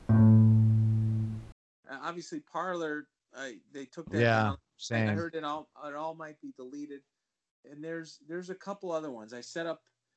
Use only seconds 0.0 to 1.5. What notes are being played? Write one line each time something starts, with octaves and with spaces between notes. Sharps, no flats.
A2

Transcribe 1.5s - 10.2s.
obviously Parler I they took that yeah. down same. I heard it all it all might be deleted. And there's there's a couple other ones. I set up